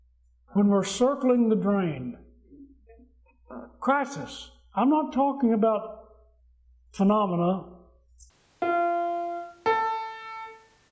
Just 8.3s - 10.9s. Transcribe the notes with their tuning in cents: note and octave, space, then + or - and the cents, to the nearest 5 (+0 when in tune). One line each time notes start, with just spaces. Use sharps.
F4 -25
A4 +15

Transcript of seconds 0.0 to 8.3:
When we're circling the drain, crisis. I'm not talking about phenomena,